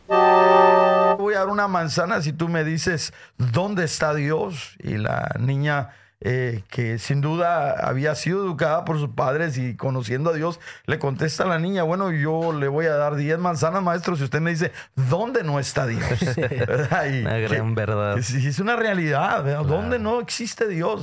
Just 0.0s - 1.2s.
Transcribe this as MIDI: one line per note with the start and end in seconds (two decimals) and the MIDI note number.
0.11 1.11 54
0.11 1.11 67
0.11 1.11 75
0.11 1.11 81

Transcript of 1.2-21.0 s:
voy a dar una manzana si tú me dices dónde está Dios. Y la niña eh, que sin duda había sido educada por sus padres y conociendo a Dios, le contesta a la niña, bueno, yo le voy a dar 10 manzanas, maestro, si usted me dice, ¿dónde no está Dios? una gran verdad. Sí, es una realidad, ¿dónde no existe Dios?